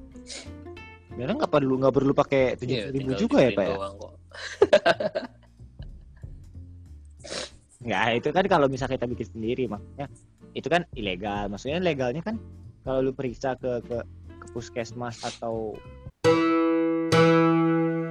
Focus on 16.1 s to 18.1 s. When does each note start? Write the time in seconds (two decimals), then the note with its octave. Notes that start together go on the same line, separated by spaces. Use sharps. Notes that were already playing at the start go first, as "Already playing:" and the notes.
16.24 E3
17.12 E3